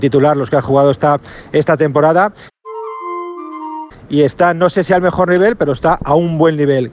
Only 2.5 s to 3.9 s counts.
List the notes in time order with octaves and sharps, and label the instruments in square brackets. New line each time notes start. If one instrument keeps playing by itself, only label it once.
[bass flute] A4 [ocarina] C6
[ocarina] A#5
D6
C6
[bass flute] F4
[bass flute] D#4 [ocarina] D6
[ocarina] C6
A#5